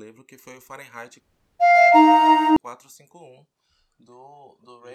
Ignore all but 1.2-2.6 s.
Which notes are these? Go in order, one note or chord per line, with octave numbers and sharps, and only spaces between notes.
F5
E5
D#4 A#5